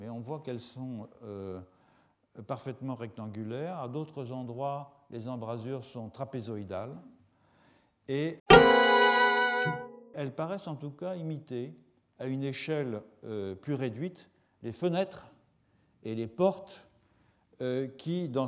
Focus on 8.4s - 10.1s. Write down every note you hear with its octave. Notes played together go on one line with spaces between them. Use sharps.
A#3 C4 G4 G#4 A#4 B4 F#5 B5